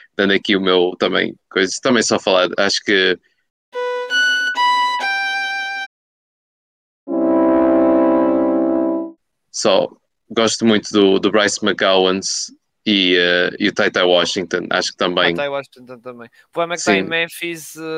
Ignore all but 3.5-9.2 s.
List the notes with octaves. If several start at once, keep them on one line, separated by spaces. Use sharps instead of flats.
B4
F#6
B5
G5
G3 C4 C#4 E4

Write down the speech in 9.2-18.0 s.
só gosto muito do, do Bryce McGowans e, uh, e o Taitai Washington, acho que também. Taitai Washington também. O problema é que está em Memphis,